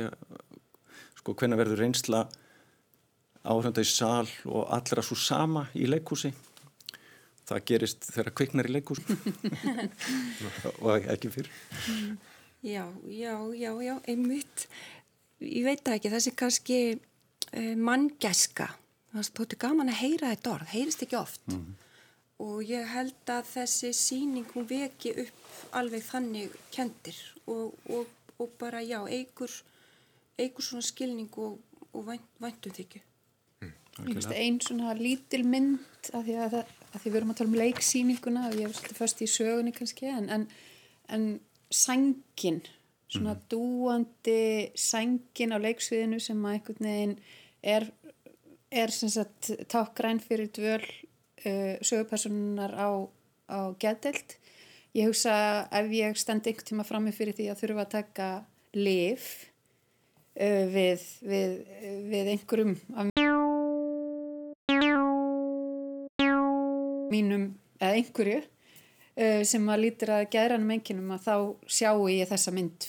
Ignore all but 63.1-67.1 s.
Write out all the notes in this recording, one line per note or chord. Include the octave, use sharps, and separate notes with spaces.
D4
C#4
D4
C#4
C#4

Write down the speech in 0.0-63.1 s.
ég sko hvenna verður reynsla áhrönda í sal og allra svo sama í leikhúsi. Það gerist þegar kviknar í leikhús og ekki fyrr. Já, já, já, já, einmitt. Ég veit ekki, þessi kannski uh, manngæska. Það stótti gaman að heyra þetta orð heyrist ekki oft. Mm -hmm. og ég held að þessi síning hún veki upp alveg þannig kendir og, og, og bara já, eigur eigur svona skilning og, og vænt, væntum þykju Einn svona lítil mynd að því að, að því við erum að tala um leiksýninguna og ég er svolítið först í sögunni kannski en, en, en sængin svona mm. dúandi sængin á leiksviðinu sem að einhvern veginn er, er sagt, tákgræn fyrir dvöl uh, sögupersonunar á, á gæðdelt. Ég hugsa ef ég stend einhvern tíma fram með fyrir því að þurfa að taka liv uh, við, við, við einhverjum af